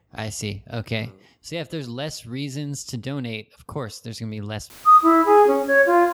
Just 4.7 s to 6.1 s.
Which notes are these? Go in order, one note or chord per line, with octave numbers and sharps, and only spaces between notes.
D#6
E4
G#4
C#4
C#5
F4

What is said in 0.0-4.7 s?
I see. Okay. So yeah, if there's less reasons to donate, of course, there's going to be less